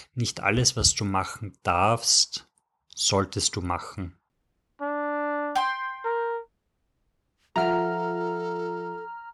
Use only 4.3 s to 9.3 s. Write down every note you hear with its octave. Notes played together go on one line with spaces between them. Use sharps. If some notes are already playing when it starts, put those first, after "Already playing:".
D4
G5 C6
A#4
F3 F4 A4 E5 F#5 A#5 F6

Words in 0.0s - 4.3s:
nicht alles, was du machen darfst, solltest du machen.